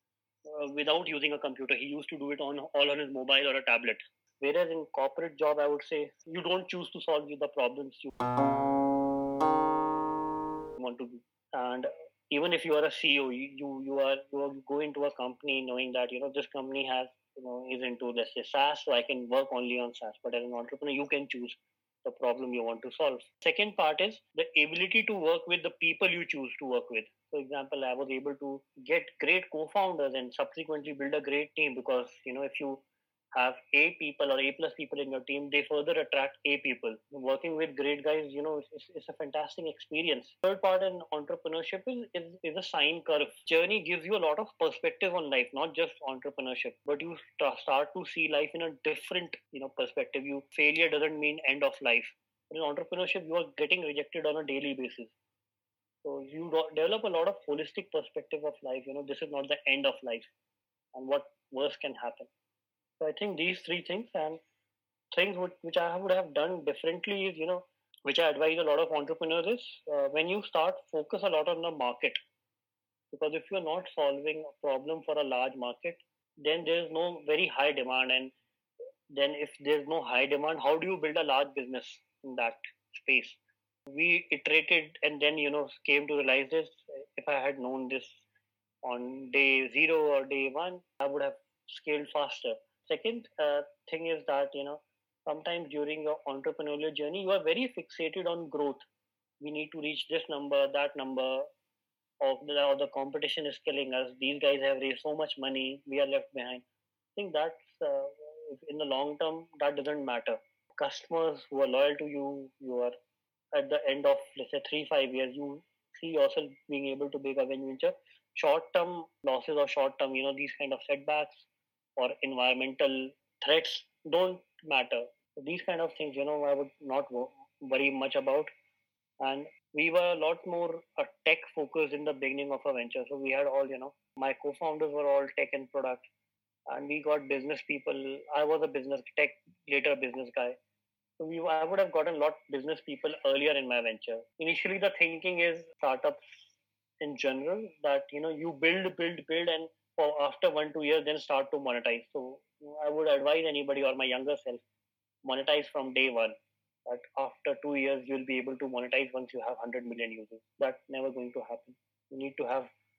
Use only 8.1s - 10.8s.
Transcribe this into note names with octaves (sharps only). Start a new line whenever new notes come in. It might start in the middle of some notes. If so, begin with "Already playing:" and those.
B2
C#3
D#3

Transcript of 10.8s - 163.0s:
want to. And even if you are a CEO, you you are you go into a company knowing that you know this company has you know is into let's say SaaS, so I can work only on SaaS. But as an entrepreneur, you can choose the problem you want to solve. Second part is the ability to work with the people you choose to work with. For example, I was able to get great co-founders and subsequently build a great team because you know if you have A people or A plus people in your team, they further attract A people. Working with great guys, you know, it's, it's a fantastic experience. Third part in entrepreneurship is, is, is a sine curve. Journey gives you a lot of perspective on life, not just entrepreneurship, but you start to see life in a different, you know, perspective. You failure doesn't mean end of life. In entrepreneurship, you are getting rejected on a daily basis. So you develop a lot of holistic perspective of life. You know, this is not the end of life, and what worse can happen. So I think these three things and things which I would have done differently is, you know, which I advise a lot of entrepreneurs is uh, when you start, focus a lot on the market. Because if you're not solving a problem for a large market, then there's no very high demand. And then if there's no high demand, how do you build a large business in that space? We iterated and then, you know, came to realize this. If I had known this on day zero or day one, I would have scaled faster Second uh, thing is that, you know, sometimes during your entrepreneurial journey, you are very fixated on growth. We need to reach this number, that number, or the, or the competition is killing us. These guys have raised so much money, we are left behind. I think that's uh, in the long term, that doesn't matter. Customers who are loyal to you, you are at the end of, let's say, three, five years, you see yourself being able to make a venture. Short term losses or short term, you know, these kind of setbacks or environmental threats don't matter. These kind of things, you know, I would not worry much about. And we were a lot more uh, tech focused in the beginning of our venture. So we had all, you know, my co-founders were all tech and product, and we got business people. I was a business tech, later business guy. So we, I would have gotten a lot business people earlier in my venture. Initially, the thinking is startups in general that you know you build, build, build, and for after one two years then start to monetize. So i would advise anybody or my younger self monetize from day one. But after two years you'll be able to monetize once you have 100 million users. That's never going to happen. You need to have